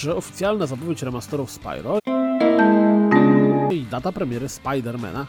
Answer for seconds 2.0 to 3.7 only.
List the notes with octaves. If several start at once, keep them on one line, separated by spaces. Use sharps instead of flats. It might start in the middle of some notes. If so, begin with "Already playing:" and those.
C4 E5
A#3 E4 D#5
G#3 A5 G6
C#3 B3 C#4 D4 F4
G#4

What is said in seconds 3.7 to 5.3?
i data premiery Spidermana,